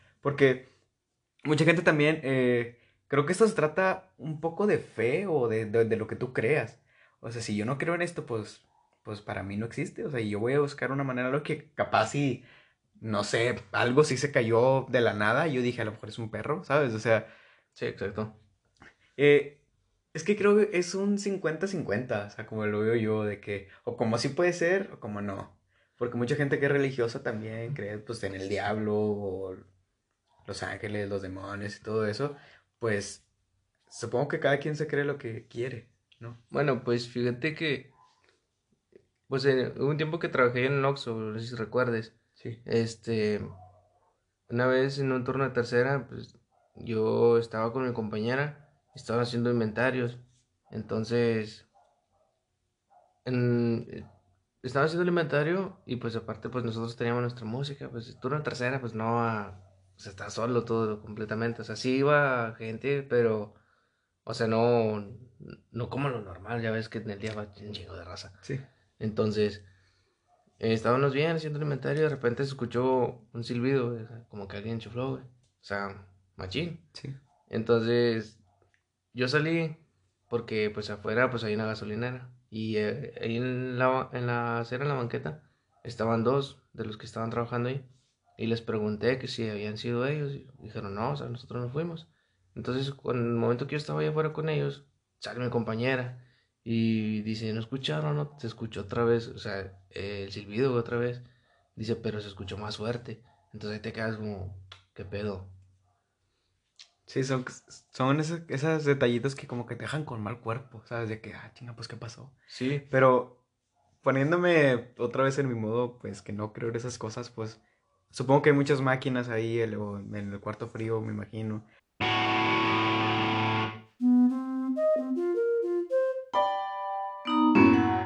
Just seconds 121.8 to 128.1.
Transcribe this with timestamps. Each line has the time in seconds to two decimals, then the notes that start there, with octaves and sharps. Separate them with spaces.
122.01 A2 F#4
124.00 B3
124.30 C4
124.76 D#5
124.97 C4
125.16 F4
125.36 A#4
125.62 F4
125.91 C5
126.34 D5 G5 B5
127.25 B3 D#4 A#5
127.55 F#2 A2 F#3 A#3 B3 C#4
127.74 F#5